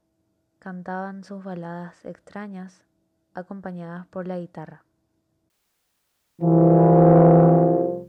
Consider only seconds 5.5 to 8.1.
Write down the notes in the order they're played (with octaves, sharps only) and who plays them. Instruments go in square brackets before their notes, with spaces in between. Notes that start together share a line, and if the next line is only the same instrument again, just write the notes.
[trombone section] C2 F3 [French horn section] E3